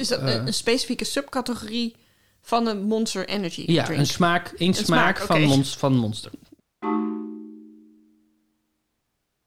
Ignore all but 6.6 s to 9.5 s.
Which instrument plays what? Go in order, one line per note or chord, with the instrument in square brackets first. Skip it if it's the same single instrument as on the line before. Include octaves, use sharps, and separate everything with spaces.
[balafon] A3 D#4 F#4 G4 A5 C#6